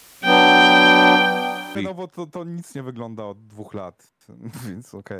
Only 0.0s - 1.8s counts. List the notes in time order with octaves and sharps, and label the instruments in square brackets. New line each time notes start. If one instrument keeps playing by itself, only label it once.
[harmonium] F#3 B3 D4 [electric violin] G5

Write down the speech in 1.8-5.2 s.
Next genowo to, to nic nie wygląda od dwóch lat, więc okej.